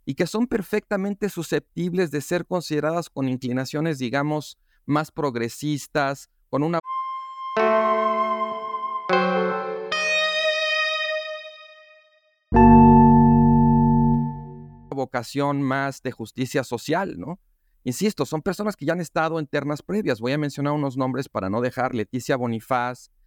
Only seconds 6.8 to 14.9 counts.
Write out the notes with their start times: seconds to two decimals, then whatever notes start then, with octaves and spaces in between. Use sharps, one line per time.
6.85 C6
7.57 A3 F#4
9.09 F#3 C5 G5
9.35 A4
9.92 D#5
12.52 G1 D3 A#3 F#4 A5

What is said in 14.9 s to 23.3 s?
vocación más de justicia social, ¿no? Insisto, son personas que ya han estado en ternas previas. Voy a mencionar unos nombres para no dejar Leticia Bonifaz,